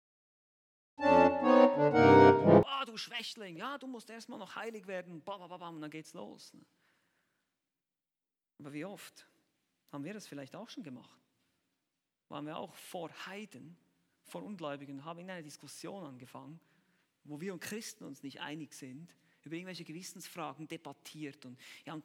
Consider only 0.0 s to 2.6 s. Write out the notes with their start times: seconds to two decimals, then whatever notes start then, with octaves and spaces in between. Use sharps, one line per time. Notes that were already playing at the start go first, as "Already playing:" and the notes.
1.00 F2 C#4 D4 A5
1.42 B3 C4 D#4 C#5
1.76 D3 D4
1.93 G2 C3 A#3 D#4 A#4 F#5
2.41 G#2 C#3 E3 F3 G3 G#3